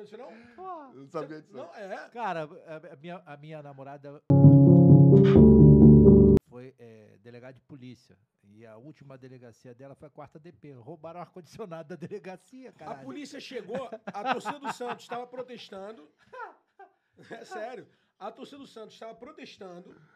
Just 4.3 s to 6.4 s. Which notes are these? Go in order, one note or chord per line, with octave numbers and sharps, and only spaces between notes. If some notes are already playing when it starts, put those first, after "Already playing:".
Already playing: C#3 F3 C#4
C#3
F3
C#3
G3
D2
D3
D2
G3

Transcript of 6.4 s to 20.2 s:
foi é, delegada de polícia. E a última delegacia dela foi a quarta DP. Roubaram o ar-condicionado da delegacia, cara. A polícia chegou, a torcida do Santos estava protestando. É sério. A torcida do Santos estava protestando,